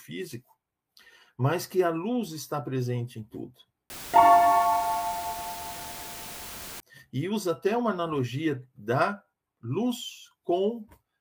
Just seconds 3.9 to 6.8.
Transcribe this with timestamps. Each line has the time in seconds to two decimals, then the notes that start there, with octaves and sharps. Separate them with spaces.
4.14 F5 A5 C#6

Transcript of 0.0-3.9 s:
físico, mas que a luz está presente em tudo.